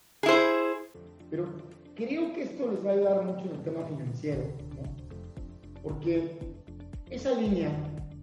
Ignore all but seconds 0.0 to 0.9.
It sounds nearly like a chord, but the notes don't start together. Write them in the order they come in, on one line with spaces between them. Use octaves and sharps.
G#4 E4 C5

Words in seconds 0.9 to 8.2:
Pero creo que esto les va a ayudar mucho en el tema financiero, ¿no? Porque esa línea,